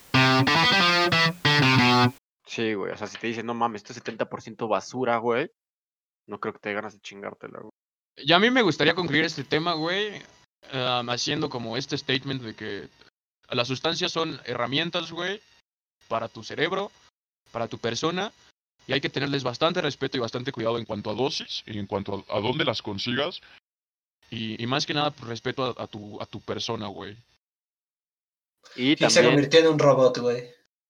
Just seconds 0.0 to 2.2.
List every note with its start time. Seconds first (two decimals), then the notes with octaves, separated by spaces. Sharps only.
0.15 C3
0.47 D3
0.56 E3
0.63 B3
0.72 G3
0.80 F3
1.13 E3
1.46 D3
1.63 C3
1.78 B2